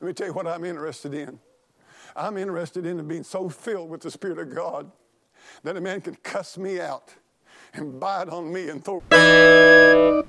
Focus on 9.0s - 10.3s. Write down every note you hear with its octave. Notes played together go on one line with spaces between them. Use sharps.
E3 D#4 B4 D5 E5 G#6